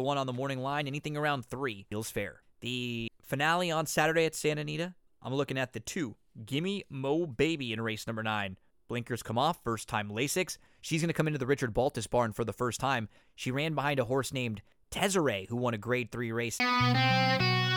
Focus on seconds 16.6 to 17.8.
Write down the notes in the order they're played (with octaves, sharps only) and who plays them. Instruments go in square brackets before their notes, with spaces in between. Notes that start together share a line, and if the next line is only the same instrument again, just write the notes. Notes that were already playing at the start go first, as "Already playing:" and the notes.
Already playing: [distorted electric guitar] B3
[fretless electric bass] B2
[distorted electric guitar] C4
[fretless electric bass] F#3
[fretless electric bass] B2 [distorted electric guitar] F#4